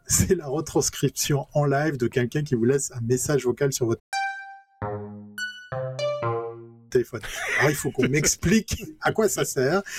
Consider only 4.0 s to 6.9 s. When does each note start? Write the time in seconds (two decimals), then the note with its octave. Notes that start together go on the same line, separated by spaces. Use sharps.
4.13 G5
4.82 G#2
5.38 F#6
5.72 C3
5.99 D5
6.22 A#2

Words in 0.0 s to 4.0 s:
C'est la retranscription en live de quelqu'un qui vous laisse un message vocal sur votre